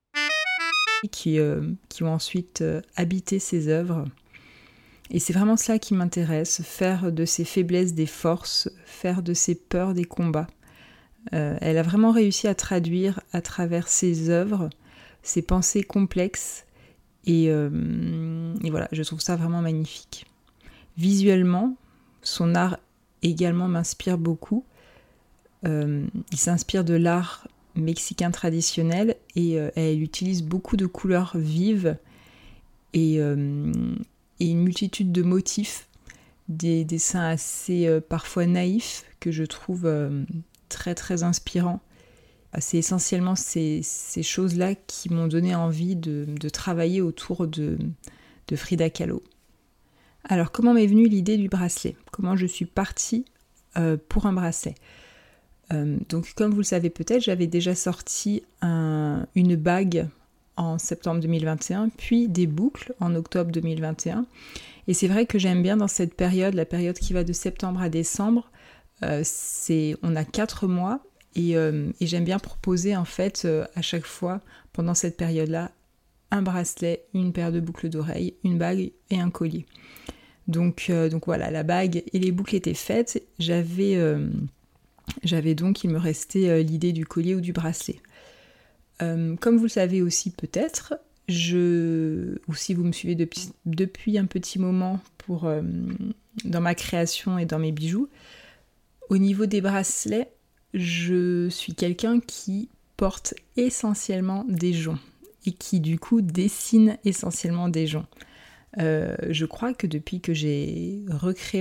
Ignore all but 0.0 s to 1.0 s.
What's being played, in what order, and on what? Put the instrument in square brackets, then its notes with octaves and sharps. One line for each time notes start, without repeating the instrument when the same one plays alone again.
[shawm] D4
D#5
F#5
E4
D#6
A4